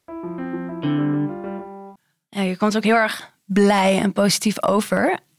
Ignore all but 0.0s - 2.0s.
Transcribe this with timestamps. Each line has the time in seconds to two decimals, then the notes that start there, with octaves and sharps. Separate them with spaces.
0.08 E4
0.23 F3
0.38 C4
0.53 F3
0.69 E4
0.83 D3 C4
0.98 G3
1.13 G3
1.29 F4
1.44 G3
1.59 G3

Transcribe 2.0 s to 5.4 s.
Ja, je komt ook heel erg blij en positief over.